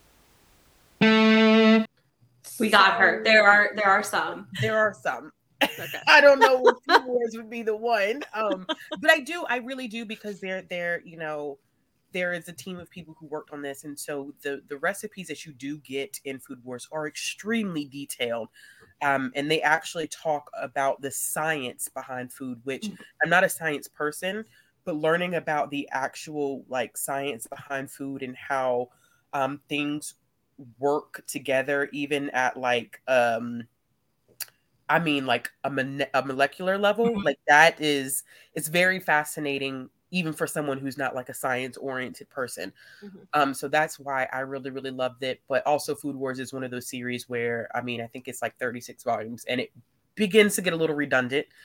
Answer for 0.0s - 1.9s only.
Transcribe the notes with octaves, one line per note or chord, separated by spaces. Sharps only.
A3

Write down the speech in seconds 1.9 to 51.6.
We got her. There are there are some. There are some. Okay. I don't know what Wars would be the one. Um, but I do, I really do because they're they're, you know, there is a team of people who worked on this. And so the the recipes that you do get in Food Wars are extremely detailed. Um, and they actually talk about the science behind food, which mm-hmm. I'm not a science person, but learning about the actual like science behind food and how um, things work together, even at like um, I mean, like a, mon- a molecular level, mm-hmm. like that is it's very fascinating, even for someone who's not like a science oriented person. Mm-hmm. Um, so that's why I really, really loved it. But also, Food Wars is one of those series where I mean, I think it's like 36 volumes, and it begins to get a little redundant